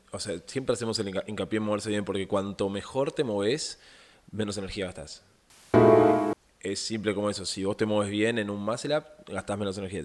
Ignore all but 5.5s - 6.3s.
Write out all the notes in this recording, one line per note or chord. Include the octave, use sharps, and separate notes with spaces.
A#2 G#3 A3 D#4 E4 F#4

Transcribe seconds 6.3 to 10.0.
Es simple como eso. Si vos te mueves bien en un muscle up, gastás menos energía.